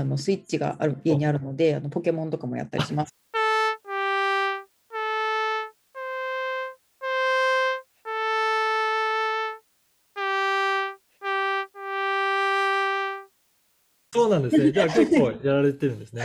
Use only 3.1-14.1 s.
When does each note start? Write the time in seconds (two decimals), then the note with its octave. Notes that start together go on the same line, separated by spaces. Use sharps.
3.35 A4
3.87 G4
4.93 A4
5.98 C5
7.04 C5
8.08 A4
10.19 G4
11.24 G4
11.77 G4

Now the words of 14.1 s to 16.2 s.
そうなんですね。じゃあ 結構やられてるんですね。